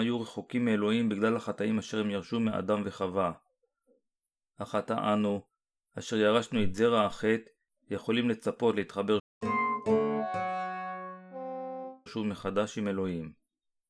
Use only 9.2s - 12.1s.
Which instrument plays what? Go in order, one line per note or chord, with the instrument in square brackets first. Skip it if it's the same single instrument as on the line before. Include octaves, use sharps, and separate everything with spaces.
[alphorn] C#3 [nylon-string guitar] A#3 B3 [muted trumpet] C6
[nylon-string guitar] D3 A3 [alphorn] F#4 [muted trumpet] C#5
[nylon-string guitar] F#3
[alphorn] C4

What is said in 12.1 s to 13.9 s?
שוב מחדש עם אלוהים.